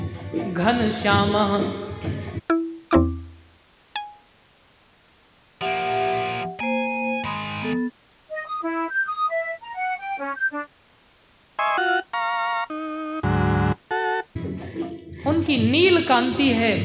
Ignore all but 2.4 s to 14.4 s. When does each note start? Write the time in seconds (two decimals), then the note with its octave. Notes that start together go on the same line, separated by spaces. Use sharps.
2.50 E4
2.91 E2 C4 E4 D6
3.96 G#5
5.61 F3 A#3 G4 E5 F#5
6.60 A#3 C5 G#5
7.24 D#3 G#3 B5 C6 D#6
7.62 B3 A4
8.30 D#5
8.46 D#6
8.63 E4
8.89 G6
9.07 D#6
9.29 E5
9.61 A#5
9.74 F#5
9.99 G5
10.19 C#4
10.35 G6
10.50 D4
11.59 D#5 E5 G#5 C6 C#6
11.78 F4 F#4 F#5
12.13 F5 A#5 C#6
12.70 D#4
13.23 D2 G#2 F#3
13.91 F#4 A4